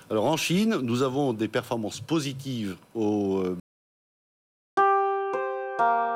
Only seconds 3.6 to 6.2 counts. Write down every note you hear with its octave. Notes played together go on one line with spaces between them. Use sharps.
G4
C5
A#3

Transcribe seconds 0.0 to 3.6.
Alors en Chine, nous avons des performances positives au,